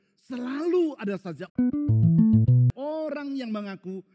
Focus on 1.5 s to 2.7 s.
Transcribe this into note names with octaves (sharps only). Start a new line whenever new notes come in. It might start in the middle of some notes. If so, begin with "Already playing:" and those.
B3
D4
A2
E3
A3
A2
B2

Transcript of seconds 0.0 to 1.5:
Selalu ada saja